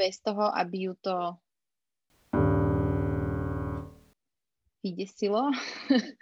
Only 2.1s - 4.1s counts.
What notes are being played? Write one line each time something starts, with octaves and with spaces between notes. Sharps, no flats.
D#1 G2